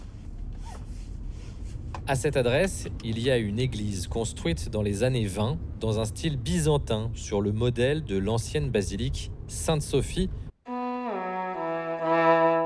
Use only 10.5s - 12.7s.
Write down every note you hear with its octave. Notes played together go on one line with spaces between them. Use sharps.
B3
F#3
E3
E3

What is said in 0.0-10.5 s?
À cette adresse, il y a une église construite dans les années 20 dans un style byzantin sur le modèle de l'ancienne basilique Sainte-Sophie